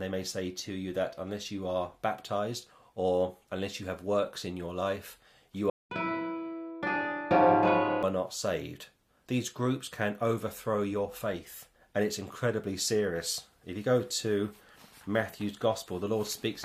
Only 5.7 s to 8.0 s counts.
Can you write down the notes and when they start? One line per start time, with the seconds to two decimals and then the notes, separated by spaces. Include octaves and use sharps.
5.91 E4 B4
6.83 D4 G#4
7.31 G#2 F3 C#4 G4
7.63 G#3 B4 C#5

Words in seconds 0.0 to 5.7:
they may say to you that unless you are baptized or unless you have works in your life, you